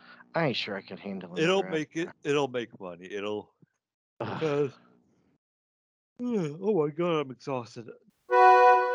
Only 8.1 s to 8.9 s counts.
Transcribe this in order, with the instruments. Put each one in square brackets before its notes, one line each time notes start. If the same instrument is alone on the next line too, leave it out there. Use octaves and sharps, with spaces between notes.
[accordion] F#4 B4